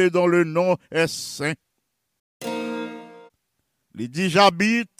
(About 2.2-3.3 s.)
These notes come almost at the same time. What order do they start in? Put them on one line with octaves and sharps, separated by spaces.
F3 A#3 D#4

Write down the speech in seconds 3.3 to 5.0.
Il dit, j'habite